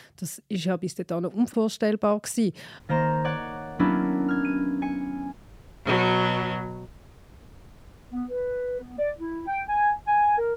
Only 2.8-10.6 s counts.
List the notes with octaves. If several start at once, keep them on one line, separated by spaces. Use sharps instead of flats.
D#3 A#3 C5 A#5 E7
C#5 D5 F#5
F#3 A#3 B3 C#4 D4 E4
F6 G#6
D#7
G#5 C#7
B2 F#3
B3
B4
B3
D5
E4
G5
G#5
G#5
A#4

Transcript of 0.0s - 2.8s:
Das ist ja bis dahin unvorstellbar gewesen.